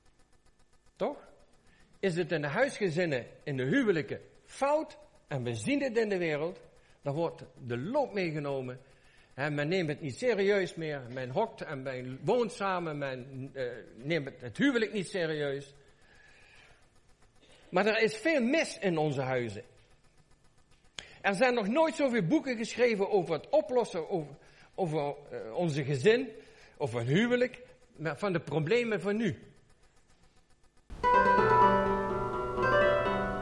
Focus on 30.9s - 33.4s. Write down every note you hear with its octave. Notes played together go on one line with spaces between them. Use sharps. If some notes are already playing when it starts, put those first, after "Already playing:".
B4
G3 C5
B4
B2 A4
B4
G3 D5
G3
B2
B2
B2
C5
D5
B2 E5
G2 F#5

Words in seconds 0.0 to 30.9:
Toch? Is het in de huisgezinnen, in de huwelijken fout, en we zien het in de wereld, dan wordt de loop meegenomen. En men neemt het niet serieus meer. Men hokt en men woont samen. Men uh, neemt het huwelijk niet serieus. Maar er is veel mis in onze huizen. Er zijn nog nooit zoveel boeken geschreven over het oplossen over, over uh, onze gezin, over een huwelijk, van de problemen van nu.